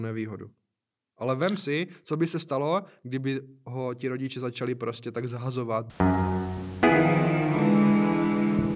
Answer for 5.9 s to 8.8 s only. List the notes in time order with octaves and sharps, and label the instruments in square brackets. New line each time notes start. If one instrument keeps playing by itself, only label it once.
[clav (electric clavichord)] F#2
[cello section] D#3 F3 [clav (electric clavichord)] B3 E4 G#4
[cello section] D3 E3 G#3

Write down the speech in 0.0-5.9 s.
nevýhodu. Ale vem si, co by se stalo, kdyby ho ti rodiče začali prostě tak zahazovat